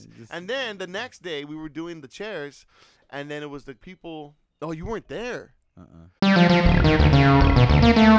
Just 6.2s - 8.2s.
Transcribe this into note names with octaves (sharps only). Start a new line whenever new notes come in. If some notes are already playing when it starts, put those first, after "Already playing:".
G3
F3
F3
D1
D#3
D2
C#3
D#1
B2
D2
A#3
A3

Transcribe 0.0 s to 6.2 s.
And just- And then the next day we were doing the chairs, and then it was the people. Oh, you weren't there. Uh-uh.